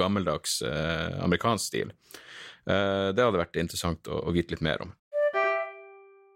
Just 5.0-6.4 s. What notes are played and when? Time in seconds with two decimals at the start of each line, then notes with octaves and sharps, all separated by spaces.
5.13 D5
5.34 G4 E5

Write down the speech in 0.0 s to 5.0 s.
gammeldags uh, amerikansk stil. Uh, det hadde vært interessant å, å, vite litt mer om.